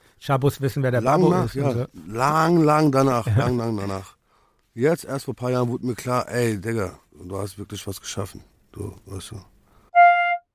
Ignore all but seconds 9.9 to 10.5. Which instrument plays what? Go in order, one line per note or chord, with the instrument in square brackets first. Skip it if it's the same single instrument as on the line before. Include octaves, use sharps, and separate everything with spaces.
[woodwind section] F5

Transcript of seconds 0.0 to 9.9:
Schabus wissen, wer der lang Babo nach, ist. Ja, so. Lang, lang danach, ja. lang, lang danach. Jetzt, erst vor ein paar Jahren, wurde mir klar, ey, Digga, du hast wirklich was geschaffen. Du, weißt du.